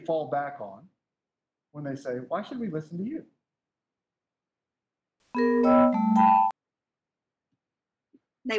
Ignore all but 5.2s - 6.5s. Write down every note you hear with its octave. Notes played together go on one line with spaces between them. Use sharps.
B3 G#4 A#4
B3 C#5 D#5 G5 B5 E6
G3 A3
G5 A5 B5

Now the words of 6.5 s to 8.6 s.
They